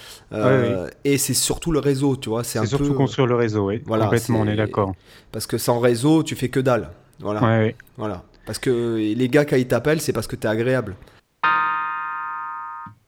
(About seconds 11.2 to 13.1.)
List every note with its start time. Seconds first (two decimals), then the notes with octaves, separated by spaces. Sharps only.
11.43 A#5 C6 D#6 F6 G6 A6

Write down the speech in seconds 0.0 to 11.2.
Euh, et c'est surtout le réseau, tu vois. C'est surtout construire le réseau, oui. Voilà, Complètement, on est d'accord. Parce que sans réseau, tu fais que dalle. Voilà. voilà. Parce que les gars, quand ils t'appellent, c'est parce que t'es agréable.